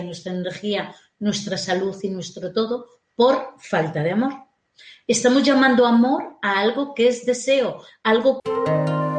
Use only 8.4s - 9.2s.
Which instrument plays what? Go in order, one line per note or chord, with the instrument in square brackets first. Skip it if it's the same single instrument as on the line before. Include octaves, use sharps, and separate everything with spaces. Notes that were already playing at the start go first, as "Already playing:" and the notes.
[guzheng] C4 [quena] A4
[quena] A#4
[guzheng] D#3 [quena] D#5
[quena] D5
[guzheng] F4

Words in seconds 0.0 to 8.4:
nuestra energía, nuestra salud y nuestro todo por falta de amor. Estamos llamando amor a algo que es deseo, algo